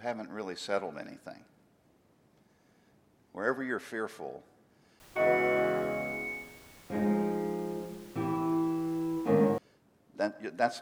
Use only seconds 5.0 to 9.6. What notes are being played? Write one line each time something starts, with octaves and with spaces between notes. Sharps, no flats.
E2 C#3 E3 G#3 F#4 B4 D#5 C#7
F3 G#3 D#4
E3 E4 G4
G#2 D3 D#3 A#3 C#4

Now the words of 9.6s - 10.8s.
that, that's